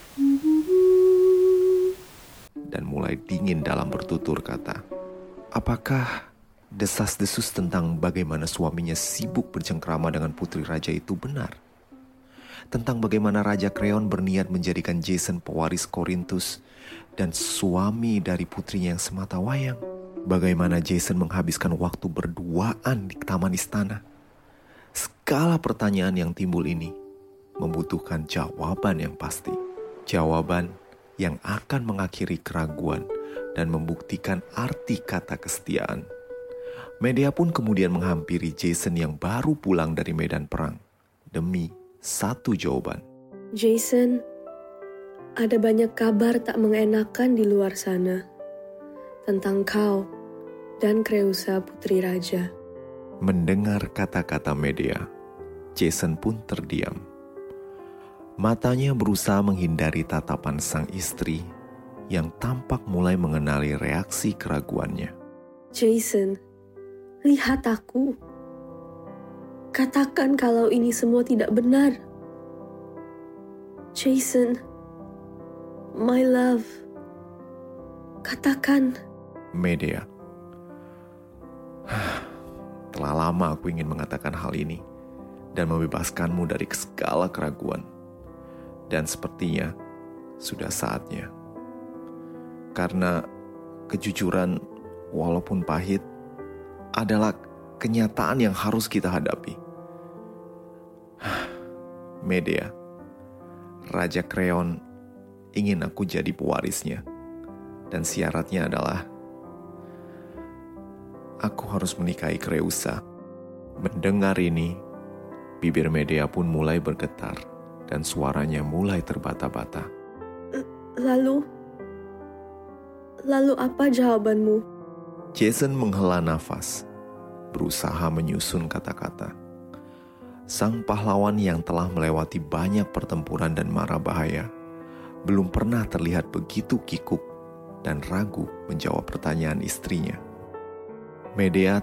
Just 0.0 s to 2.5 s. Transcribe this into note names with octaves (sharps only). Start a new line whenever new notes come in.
C#4
D#4
F#4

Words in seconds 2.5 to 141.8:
dan mulai dingin dalam bertutur kata. Apakah desas-desus tentang bagaimana suaminya sibuk bercengkrama dengan putri raja itu benar? Tentang bagaimana Raja Kreon berniat menjadikan Jason pewaris Korintus dan suami dari putrinya yang semata wayang. Bagaimana Jason menghabiskan waktu berduaan di taman istana. Segala pertanyaan yang timbul ini membutuhkan jawaban yang pasti. Jawaban yang akan mengakhiri keraguan dan membuktikan arti kata kesetiaan. Media pun kemudian menghampiri Jason yang baru pulang dari medan perang demi satu jawaban. Jason, ada banyak kabar tak mengenakan di luar sana tentang kau dan Kreusa putri raja. Mendengar kata-kata media, Jason pun terdiam. Matanya berusaha menghindari tatapan sang istri yang tampak mulai mengenali reaksi keraguannya. Jason, lihat aku. Katakan kalau ini semua tidak benar. Jason, my love. Katakan. Media. Telah lama aku ingin mengatakan hal ini dan membebaskanmu dari segala keraguan dan sepertinya sudah saatnya. Karena kejujuran walaupun pahit adalah kenyataan yang harus kita hadapi. Media, Raja Kreon ingin aku jadi pewarisnya. Dan syaratnya adalah aku harus menikahi Kreusa. Mendengar ini, bibir media pun mulai bergetar dan suaranya mulai terbata-bata. Lalu, lalu apa jawabanmu? Jason menghela nafas, berusaha menyusun kata-kata. Sang pahlawan yang telah melewati banyak pertempuran dan mara bahaya, belum pernah terlihat begitu kikuk dan ragu menjawab pertanyaan istrinya. Medea